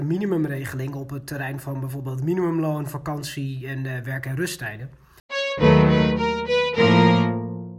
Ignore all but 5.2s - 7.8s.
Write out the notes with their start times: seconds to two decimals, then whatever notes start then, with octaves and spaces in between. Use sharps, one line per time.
5.31 C#5
5.60 D#2 D#3 F#3 A3 B4
5.89 B4
6.18 A#4
6.48 B4
6.76 A2 F3 A#3 A#4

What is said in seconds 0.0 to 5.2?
minimumregelingen op het terrein van bijvoorbeeld minimumloon, vakantie en uh, werk- en rusttijden.